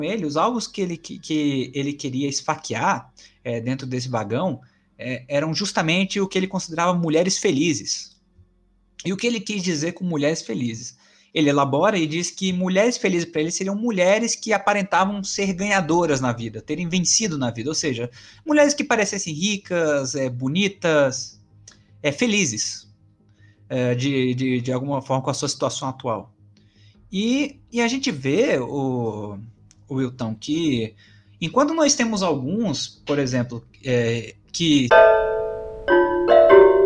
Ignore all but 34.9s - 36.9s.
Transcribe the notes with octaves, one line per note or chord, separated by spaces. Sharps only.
A4 B4 C#5 D#5 E5 A5
D#4 F4 C#5
A#4 C5 D5 E5 F5
E4 F#4 G4 C#5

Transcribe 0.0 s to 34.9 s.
ele, os alvos que ele, que, que ele queria esfaquear é, dentro desse vagão é, eram justamente o que ele considerava mulheres felizes. E o que ele quis dizer com mulheres felizes? Ele elabora e diz que mulheres felizes para ele seriam mulheres que aparentavam ser ganhadoras na vida, terem vencido na vida, ou seja, mulheres que parecessem ricas, é, bonitas, é, felizes, é, de, de, de alguma forma com a sua situação atual. E, e a gente vê, o, o Wilton, que enquanto nós temos alguns, por exemplo, é, que